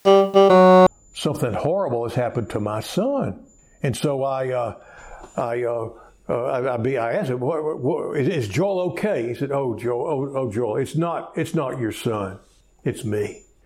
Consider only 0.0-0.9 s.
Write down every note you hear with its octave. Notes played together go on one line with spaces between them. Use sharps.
G3
G3
F#3